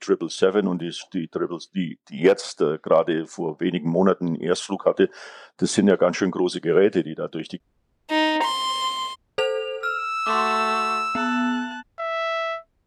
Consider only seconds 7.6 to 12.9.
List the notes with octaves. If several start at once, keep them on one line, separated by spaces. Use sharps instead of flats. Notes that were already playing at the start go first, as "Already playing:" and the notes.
D#4
C6
A4 C5 F7
E6 F6
A3 F#4 C6 D6
B3 A5 F#6
E5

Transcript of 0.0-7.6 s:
777 und die, die Triples, die, die jetzt äh, gerade vor wenigen Monaten einen Erstflug hatte, das sind ja ganz schön große Geräte, die da durch die